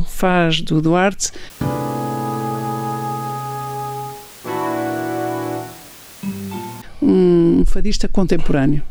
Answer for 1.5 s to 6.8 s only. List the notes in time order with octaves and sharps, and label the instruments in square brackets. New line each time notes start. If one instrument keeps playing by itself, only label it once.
[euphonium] A2 [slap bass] C3 A#3 C4 [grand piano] D4 F4 B4 [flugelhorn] G#4
[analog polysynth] A#2 E3 D4 E4 F#4
[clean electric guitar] G2 G3
B1 A#2 F4 F#5 A5